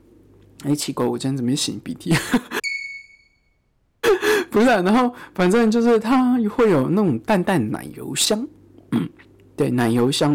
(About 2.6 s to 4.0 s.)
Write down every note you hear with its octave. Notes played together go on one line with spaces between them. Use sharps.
C#7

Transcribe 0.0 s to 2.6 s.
哎，奇怪，我今天怎么擤鼻涕？